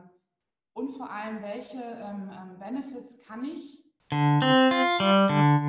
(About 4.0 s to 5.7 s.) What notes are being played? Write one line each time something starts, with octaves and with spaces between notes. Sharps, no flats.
D3
C4
F4
G3
D3